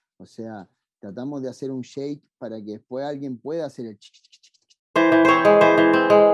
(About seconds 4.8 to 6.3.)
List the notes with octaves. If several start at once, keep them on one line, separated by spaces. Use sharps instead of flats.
E3 C5
E3
C4 C5 C#5
G#3
E3 C5
E3
C4
G#3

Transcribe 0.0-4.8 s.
O sea, tratamos de hacer un shake para que después alguien pueda hacer el